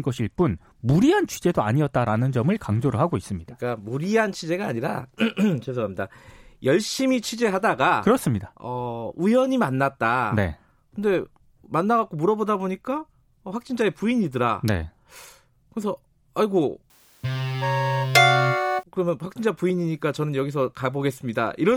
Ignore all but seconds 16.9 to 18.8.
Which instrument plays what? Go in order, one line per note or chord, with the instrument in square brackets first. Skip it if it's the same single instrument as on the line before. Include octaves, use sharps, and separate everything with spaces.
[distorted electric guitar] C3
[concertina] C#5 A#5
[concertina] F#4 D5 F#5 [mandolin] F5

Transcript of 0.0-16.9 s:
것일 뿐 무리한 취재도 아니었다라는 점을 강조를 하고 있습니다. 그러니까 무리한 취재가 아니라 죄송합니다. 열심히 취재하다가 그렇습니다. 어, 우연히 만났다. 네. 근데 만나 갖고 물어보다 보니까 확진자의 부인이더라. 네. 그래서 아이고